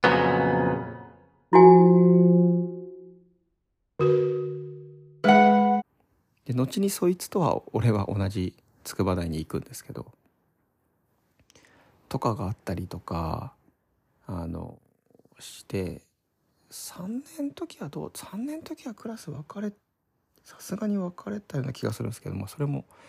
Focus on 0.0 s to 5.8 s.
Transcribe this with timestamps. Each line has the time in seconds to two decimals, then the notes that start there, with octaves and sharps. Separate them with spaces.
0.04 F2 A#2 C#3 F#3 B3
1.53 F3 E4 F#4 G#5
3.99 D3 F#4 B4
5.24 G#3 G#4 B4 E5 F#5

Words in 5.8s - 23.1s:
で後にそいつとは俺は同じ筑波大に行くんですけどとかがあったりとかあのして3 年時はどう3年時はクラス分かれ さすがに別れたような気がするんですけどもそれも